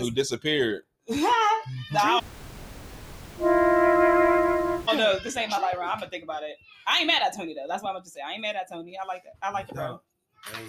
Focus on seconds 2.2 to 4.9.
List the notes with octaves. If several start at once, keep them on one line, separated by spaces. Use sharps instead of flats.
E4 F4 D#5